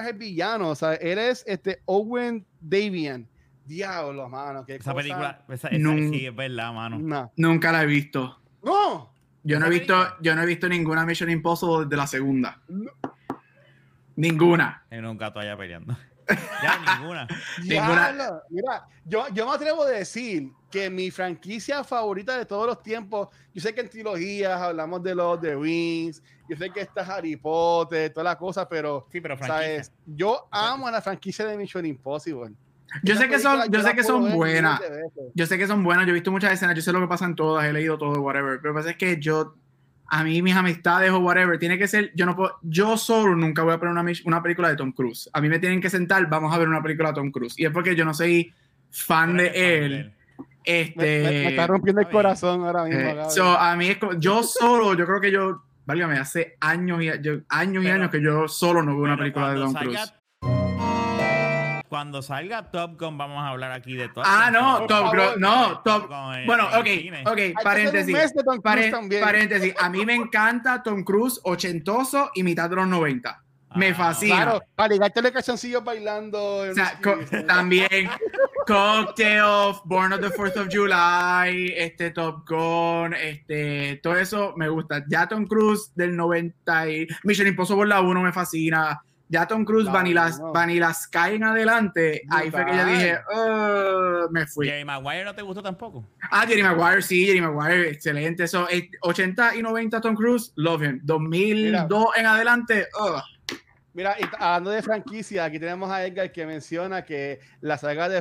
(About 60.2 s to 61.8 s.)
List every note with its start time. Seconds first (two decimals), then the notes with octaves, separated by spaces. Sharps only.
60.42 F#2 B2 D#5 C6
60.78 G#3 A#3 E4 A#5
61.19 D3 E5 G5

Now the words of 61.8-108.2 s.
Cuando salga Top Gun vamos a hablar aquí de Top Ah, no, Top Gun, no, Top Bueno, ok, ok, paréntesis. Paréntesis, a mí me encanta Tom Cruise ochentoso y mitad de los 90. Me fascina. Claro, para ligarte el calzoncillo bailando. O sea, también Cocktail, Born of the 4th of July, este Top Gun, este, todo eso me gusta. Ya Tom Cruise del 90 y Mission Impossible la 1 me fascina. Ya Tom Cruise, Vanilla, no. Vanilla Sky en adelante, Brutal. ahí fue que yo dije, oh, me fui. Jerry Maguire no te gustó tampoco. Ah, Jerry Maguire, sí, Jerry Maguire, excelente. Eso, 80 y 90 Tom Cruise, love him. 2002 Mira. en adelante, oh. Mira, y hablando de franquicia, aquí tenemos a Edgar que menciona que la saga de